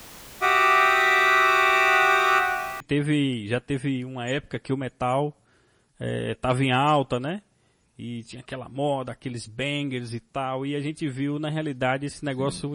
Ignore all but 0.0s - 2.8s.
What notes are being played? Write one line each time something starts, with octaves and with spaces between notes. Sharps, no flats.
F#4 G4 E5 F#5 D6 D#6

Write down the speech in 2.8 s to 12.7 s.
teve, já teve uma época que o metal é, tava em alta, né? E tinha aquela moda, aqueles bangers e tal, e a gente viu na realidade esse negócio